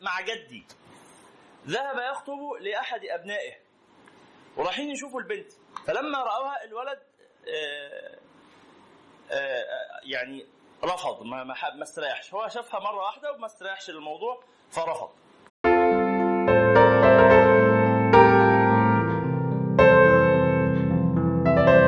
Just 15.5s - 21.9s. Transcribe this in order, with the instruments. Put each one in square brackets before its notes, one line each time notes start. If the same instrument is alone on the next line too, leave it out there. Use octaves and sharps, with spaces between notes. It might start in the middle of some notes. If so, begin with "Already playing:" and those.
[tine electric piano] C4 [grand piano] F4 A4
[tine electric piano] G3
F4
[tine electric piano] A2 [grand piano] A4 C5
[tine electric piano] C4 [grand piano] A#4 D5
[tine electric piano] G3 [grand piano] C5 E5
[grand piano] A#4
[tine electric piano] F4 [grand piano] A4 C5
[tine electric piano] A2
C4
[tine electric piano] G3 [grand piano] G4 A#4
[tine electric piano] F4
A2
E3
C3
G3
[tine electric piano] F2 [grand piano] A4 C5
[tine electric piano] E3
C3
G3
F2
E3
[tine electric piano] C3 [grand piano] E5
[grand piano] D5
C5
[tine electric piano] G3